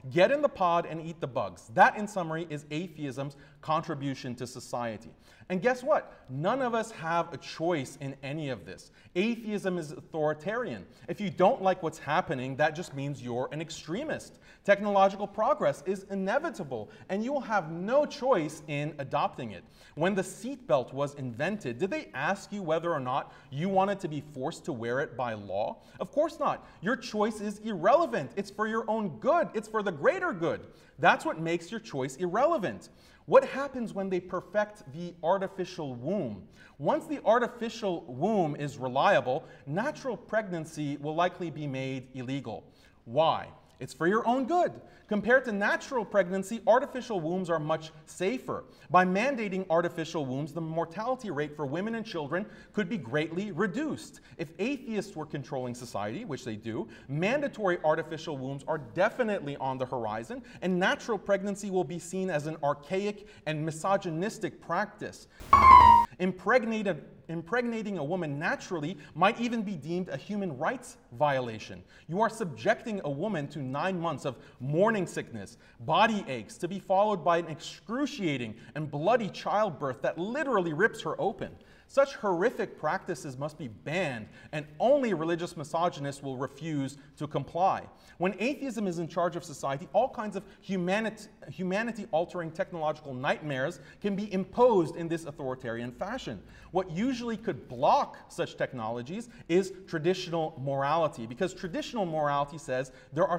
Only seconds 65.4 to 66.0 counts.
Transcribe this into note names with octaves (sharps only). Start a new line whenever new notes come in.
C#6
C6
B5
A#5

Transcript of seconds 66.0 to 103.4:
Impregnated impregnating a woman naturally might even be deemed a human rights violation. You are subjecting a woman to nine months of morning sickness, body aches, to be followed by an excruciating and bloody childbirth that literally rips her open. Such horrific practices must be banned, and only religious misogynists will refuse to comply. When atheism is in charge of society, all kinds of humanity altering technological nightmares can be imposed in this authoritarian fashion. What usually could block such technologies is traditional morality, because traditional morality says there are